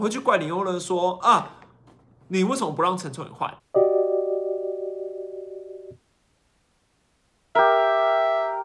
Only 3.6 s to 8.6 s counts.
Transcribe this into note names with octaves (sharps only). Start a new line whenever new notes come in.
F#4 G4 D5 D#5
G4 A#4 E5